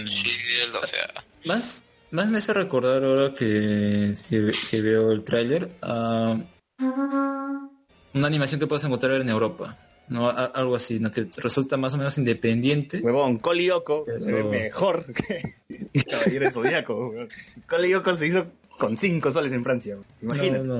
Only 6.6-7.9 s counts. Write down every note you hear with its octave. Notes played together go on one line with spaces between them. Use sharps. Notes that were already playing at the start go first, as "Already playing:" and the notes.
C4
C#4
C#4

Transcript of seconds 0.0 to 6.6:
Shield, o sea, Más, más me hace recordar ahora que, que, que veo el tráiler a